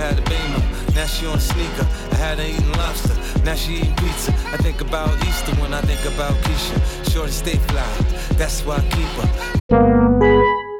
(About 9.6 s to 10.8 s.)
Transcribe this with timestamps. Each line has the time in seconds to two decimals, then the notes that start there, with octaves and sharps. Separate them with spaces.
9.71 G1 G#3 A#3 B3
10.21 G#4 B5